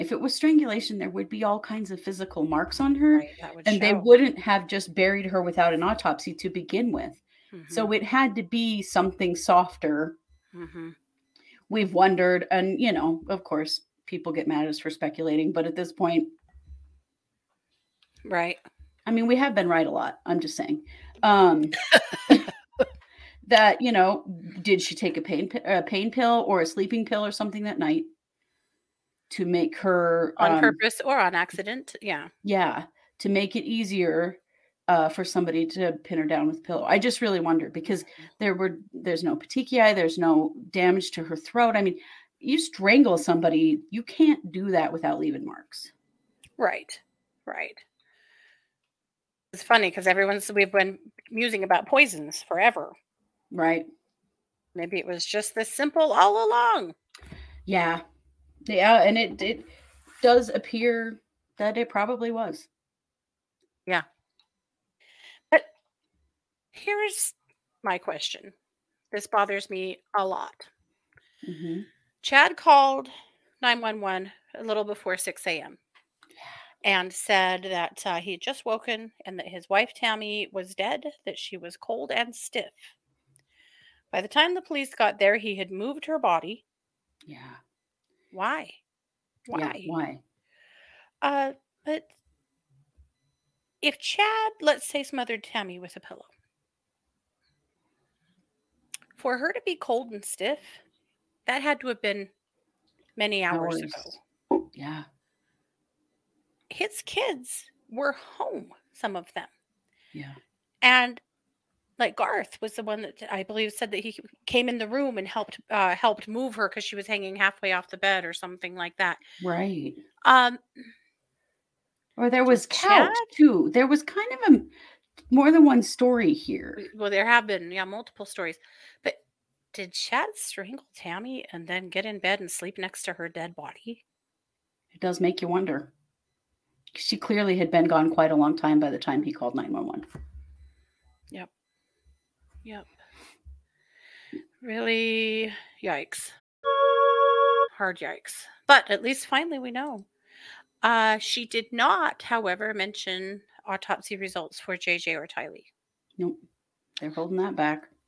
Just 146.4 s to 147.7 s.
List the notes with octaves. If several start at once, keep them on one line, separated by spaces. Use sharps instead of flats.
A#4 C#5 C#6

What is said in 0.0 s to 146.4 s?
If it was strangulation, there would be all kinds of physical marks on her, Right, and they wouldn't have just buried her without an autopsy to begin with. So Mhm, it had to be something softer. mhm. We've wondered, and you know, of course, people get mad at us for speculating, but at this point, right. I mean, we have been right a lot. I'm just saying. Um, that you know, did she take a pain a pain pill or a sleeping pill or something that night to make her On um, purpose or on accident. Yeah. Yeah, to make it easier uh, for somebody to pin her down with a pillow. I just really wonder because there were there's no petechiae, there's no damage to her throat. I mean, you strangle somebody, you can't do that without leaving marks. Right. Right. It's funny because everyone's we've been musing about poisons forever. Right? Maybe it was just this simple all along. Yeah. Yeah, and it it does appear that it probably was. Yeah. But here's my question. This bothers me a lot. Mhm. Chad called 911 a little before 6 a.m. and said that uh, he had just woken and that his wife Tammy was dead, that she was cold and stiff. By the time the police got there, he had moved her body. Yeah. Why? Why? Yeah, why? Uh, but if Chad, let's say, smothered Tammy with a pillow, for her to be cold and stiff, that had to have been many hours, Hours. ago. Yeah. His kids were home, some of them. Yeah. And like Garth was the one that I believe said that he came in the room and helped uh, helped move her because she was hanging halfway off the bed or something like that. Right. Um, Or there was couch Chad- too. There was kind of a more than one story here. well, there have been yeah multiple stories, but did Chad strangle Tammy and then get in bed and sleep next to her dead body? It does make you wonder. She clearly had been gone quite a long time by the time he called 911. Yep. Yep. Really yikes.